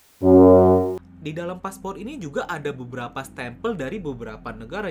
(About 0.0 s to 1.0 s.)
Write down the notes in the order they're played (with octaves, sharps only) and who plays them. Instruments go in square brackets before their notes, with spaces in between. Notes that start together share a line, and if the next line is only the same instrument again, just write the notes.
[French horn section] F#2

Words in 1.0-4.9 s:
di dalam paspor ini juga ada beberapa stempel dari beberapa negara.